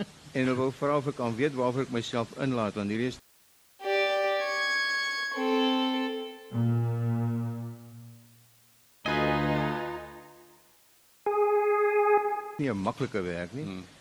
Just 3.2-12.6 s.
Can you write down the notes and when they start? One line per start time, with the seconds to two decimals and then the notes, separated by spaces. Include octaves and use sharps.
3.82 G4 D5
4.44 C#6 G#6
5.35 C4 A4
6.51 A#2
9.06 D2 D#4 F4 B4 D#5 G#5
11.26 G#4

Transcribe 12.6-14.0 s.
nie 'n maklike werk nie. Hmm.